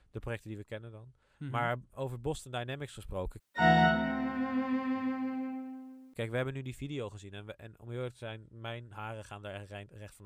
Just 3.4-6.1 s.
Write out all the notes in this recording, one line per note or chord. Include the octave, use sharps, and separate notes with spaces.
D2 E3 E5 F#5 A#5 A#6
C4